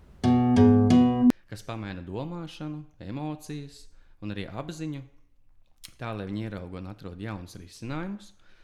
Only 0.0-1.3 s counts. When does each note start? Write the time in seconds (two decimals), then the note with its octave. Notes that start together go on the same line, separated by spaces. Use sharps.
0.24 B2
0.56 G#2
0.90 B2